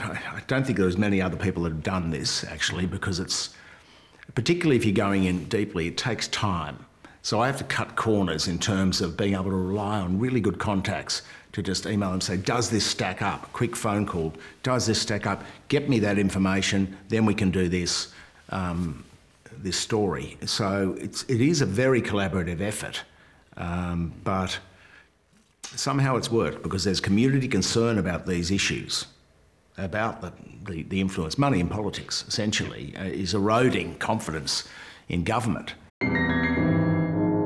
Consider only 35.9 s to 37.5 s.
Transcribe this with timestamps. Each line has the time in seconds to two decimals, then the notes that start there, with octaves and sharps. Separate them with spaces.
36.01 E2 C3 G3 C7
36.15 A#6
36.29 G#6
36.43 C7
36.56 G#1 G2 E3 G3
37.12 G#1 G#2 F3 G#3